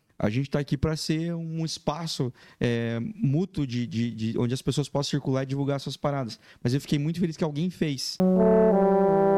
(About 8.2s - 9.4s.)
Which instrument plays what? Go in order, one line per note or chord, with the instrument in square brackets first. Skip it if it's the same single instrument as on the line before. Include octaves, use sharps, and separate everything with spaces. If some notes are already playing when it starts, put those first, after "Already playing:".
Already playing: [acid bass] F#3
[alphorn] A3
G3
[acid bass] E3